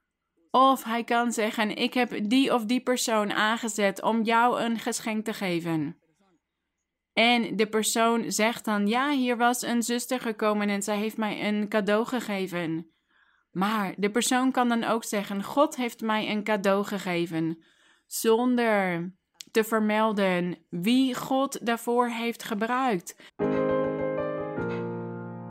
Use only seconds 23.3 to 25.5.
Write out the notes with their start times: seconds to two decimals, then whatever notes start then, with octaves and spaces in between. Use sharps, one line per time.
23.39 D#3 G#3 C4 G#4
23.54 C5
23.69 C5
23.84 C5
23.99 C5
24.18 D5
24.38 G#4
24.57 A#2 F3 A#3 A#4